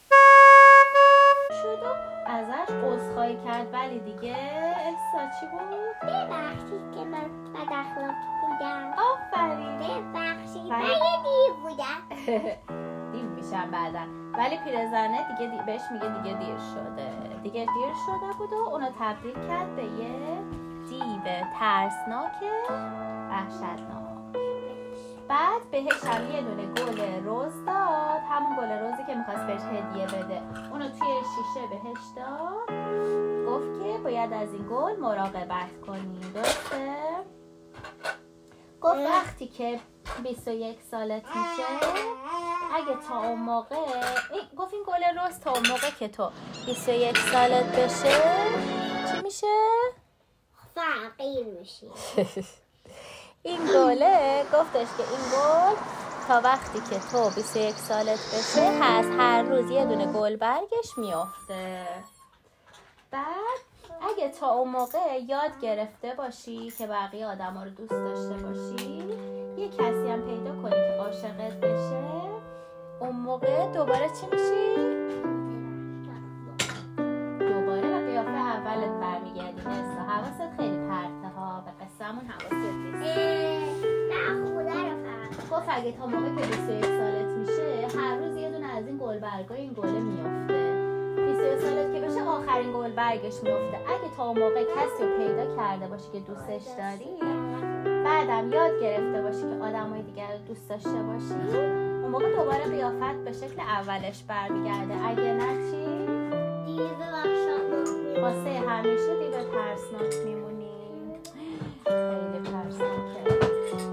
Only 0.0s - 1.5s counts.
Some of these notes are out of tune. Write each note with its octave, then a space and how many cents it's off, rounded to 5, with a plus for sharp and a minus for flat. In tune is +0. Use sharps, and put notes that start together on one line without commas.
C#5 -10
C#5 +15